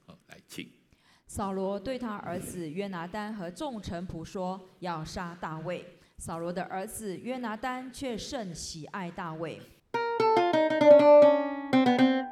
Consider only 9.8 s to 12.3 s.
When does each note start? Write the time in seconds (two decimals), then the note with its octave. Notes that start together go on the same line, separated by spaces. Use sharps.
9.94 A#4
10.20 A4
10.36 F4
10.53 D#4
10.70 D#4
10.81 D4
10.90 C#4
10.99 D4
11.22 C#4
11.73 C4
11.86 B3
11.98 C4